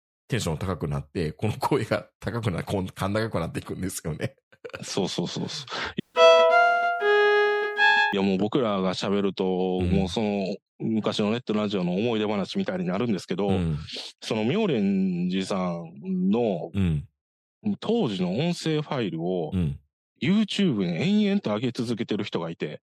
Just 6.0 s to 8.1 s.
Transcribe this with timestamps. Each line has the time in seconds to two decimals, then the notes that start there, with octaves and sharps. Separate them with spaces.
6.16 B4 E5
6.51 F5
7.02 G#4
7.77 G#5 A5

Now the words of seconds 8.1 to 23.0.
いやもう僕らが喋ると、うんもうその、昔のネットラジオの思い出話みたいになるんですけど、うん。その妙蓮寺さんのうん。当時の音声ファイルをうん。YouTube に延々と上げ続けてる人がいて、